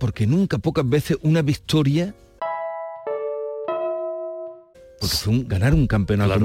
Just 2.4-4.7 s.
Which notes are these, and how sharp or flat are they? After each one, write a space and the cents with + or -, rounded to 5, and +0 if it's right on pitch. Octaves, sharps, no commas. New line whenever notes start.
E5 +0 G#5 +0 B5 +0
A4 +0 D5 -15
F4 +25 E5 -35 B5 +35